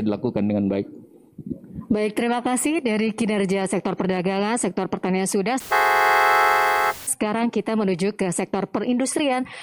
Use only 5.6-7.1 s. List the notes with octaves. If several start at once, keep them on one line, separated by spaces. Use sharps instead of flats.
F#4 G#4 A4 C5 E5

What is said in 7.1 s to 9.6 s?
Sekarang kita menuju ke sektor perindustrian.